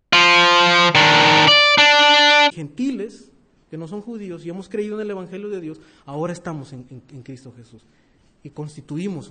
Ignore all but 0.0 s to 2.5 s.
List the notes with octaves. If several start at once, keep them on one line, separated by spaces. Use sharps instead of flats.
F3 F4
D#3 D4
D5
D4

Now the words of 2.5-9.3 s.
gentiles que no son judíos y hemos creído en el Evangelio de Dios, ahora estamos en, en Cristo Jesús y constituimos